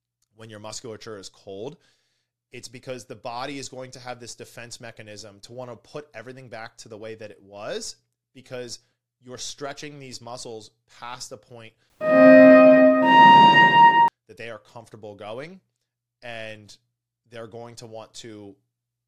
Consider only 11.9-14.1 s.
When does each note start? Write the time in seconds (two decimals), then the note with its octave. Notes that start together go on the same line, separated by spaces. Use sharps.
12.06 C4 D#5
13.05 A#5